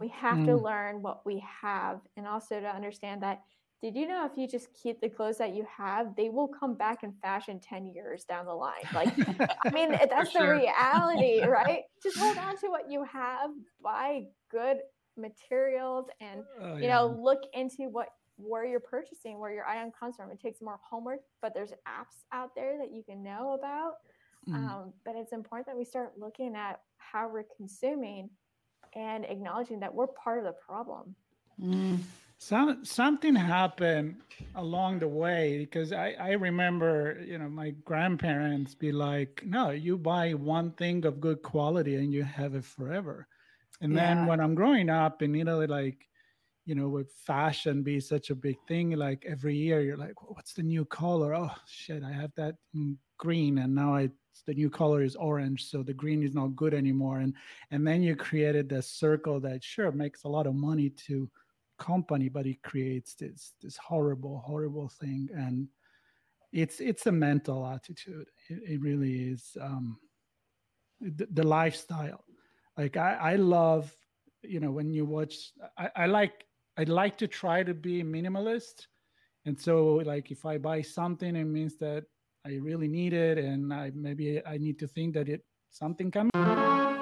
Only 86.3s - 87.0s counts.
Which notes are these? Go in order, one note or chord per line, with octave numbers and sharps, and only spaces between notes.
F3
A3
C#4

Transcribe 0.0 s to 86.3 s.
we have to mm. learn what we have and also to understand that did you know if you just keep the clothes that you have, they will come back in fashion 10 years down the line? Like, I mean, that's the reality, right? Just hold on to what you have, buy good materials, and, oh, you yeah. know, look into what where you're purchasing, where your item comes from. It takes more homework, but there's apps out there that you can know about. Mm. Um, but it's important that we start looking at how we're consuming and acknowledging that we're part of the problem. Mm. Some something happened along the way because I, I remember you know my grandparents be like, no, you buy one thing of good quality and you have it forever. And yeah. then when I'm growing up in Italy, like you know, with fashion be such a big thing, like every year you're like, well, what's the new color? Oh shit, I have that green and now I the new color is orange so the green is not good anymore and and then you created this circle that sure makes a lot of money to company, but it creates this this horrible, horrible thing, and it's it's a mental attitude. It, it really is um, the, the, lifestyle. Like I, I love, you know, when you watch. I, I like I like to try to be minimalist, and so like if I buy something, it means that I really need it, and I maybe I need to think that it something come